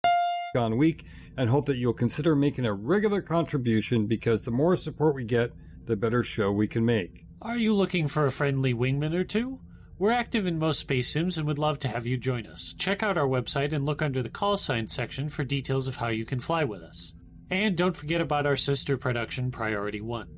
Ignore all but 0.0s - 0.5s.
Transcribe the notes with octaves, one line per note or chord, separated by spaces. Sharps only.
F5